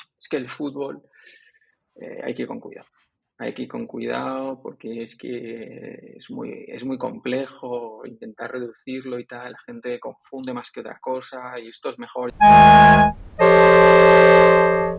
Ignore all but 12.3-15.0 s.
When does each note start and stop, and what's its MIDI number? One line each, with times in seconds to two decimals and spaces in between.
12.42 13.04 38
12.42 13.04 51
12.42 13.04 56
12.42 13.04 80
13.40 14.95 53
13.40 14.95 67
13.40 14.95 69
13.40 14.95 72
13.40 14.95 73
13.40 14.95 75